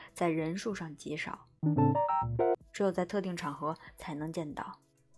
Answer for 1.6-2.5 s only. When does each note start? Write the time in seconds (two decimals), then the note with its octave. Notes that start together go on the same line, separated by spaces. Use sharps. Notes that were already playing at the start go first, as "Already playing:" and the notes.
1.63 D#3 D4
1.76 A2 C#3 C4 D4 A4 A5
1.95 D5 A#5
2.09 G5 A#5 E6
2.22 C#2 A#2
2.39 F4 A#4 C5 E5 F#5